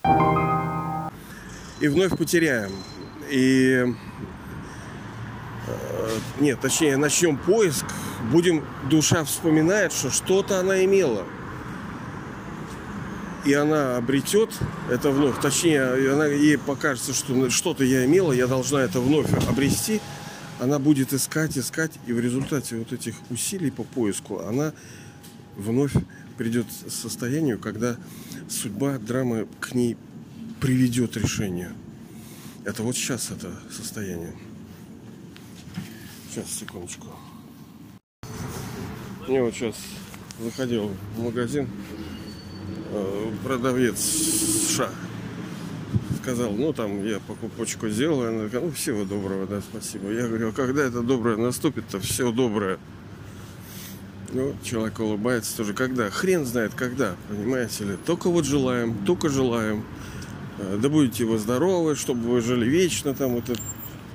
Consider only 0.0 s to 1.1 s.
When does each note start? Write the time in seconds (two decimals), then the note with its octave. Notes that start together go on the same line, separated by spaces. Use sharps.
0.04 E2 C3 D#3 G5
0.20 C6
0.36 D#6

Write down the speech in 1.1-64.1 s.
и вновь потеряем. И Э, нет, точнее, начнем поиск, будем, душа вспоминает, что что-то она имела. И она обретет это вновь, точнее, она, ей покажется, что что-то я имела, я должна это вновь обрести. Она будет искать, искать, и в результате вот этих усилий по поиску она вновь придет к состоянию, когда судьба драмы к ней приведет решение. Это вот сейчас это состояние. Сейчас, секундочку. Я вот сейчас заходил в магазин, э, продавец США сказал, ну там я покупочку сделал, она говорит, ну всего доброго, да, спасибо. Я говорю, а когда это доброе наступит-то, все доброе. Ну, человек улыбается тоже, когда? Хрен знает, когда, понимаете ли. Только вот желаем, только желаем. Э, да будете вы здоровы, чтобы вы жили вечно, там вот это